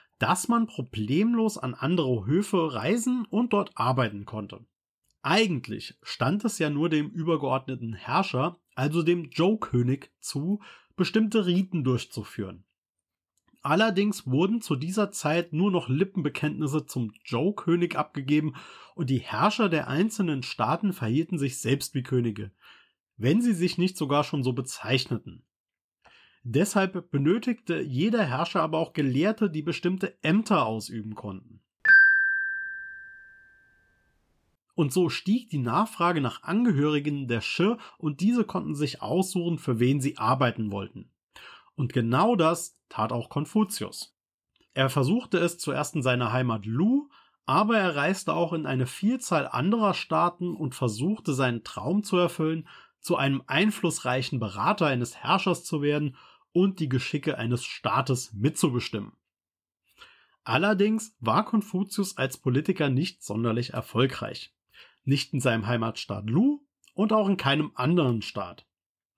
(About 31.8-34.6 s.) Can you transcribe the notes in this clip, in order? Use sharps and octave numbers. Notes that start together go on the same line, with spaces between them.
G6 A6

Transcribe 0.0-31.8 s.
dass man problemlos an andere Höfe reisen und dort arbeiten konnte. Eigentlich stand es ja nur dem übergeordneten Herrscher, also dem Zhou-König, zu, bestimmte Riten durchzuführen. Allerdings wurden zu dieser Zeit nur noch Lippenbekenntnisse zum Joe-König abgegeben und die Herrscher der einzelnen Staaten verhielten sich selbst wie Könige, wenn sie sich nicht sogar schon so bezeichneten. Deshalb benötigte jeder Herrscher aber auch Gelehrte, die bestimmte Ämter ausüben konnten.